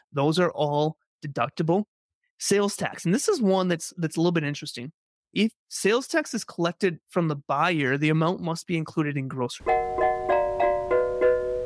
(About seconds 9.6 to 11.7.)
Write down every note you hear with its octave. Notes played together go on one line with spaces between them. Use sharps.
F#4 A#4 D#5 F#5
F#4 A#4 D#5 F#5
F#4 D5 F5 A#5
F#4 D5 F5 A#5
F#4 B4 D#5
F#4 B4 D#5